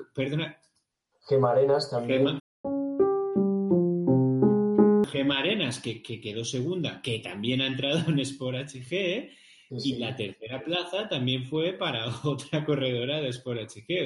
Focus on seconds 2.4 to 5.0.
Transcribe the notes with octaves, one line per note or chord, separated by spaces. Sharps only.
C#4
G4
G3
F3
C3
G#3
G#3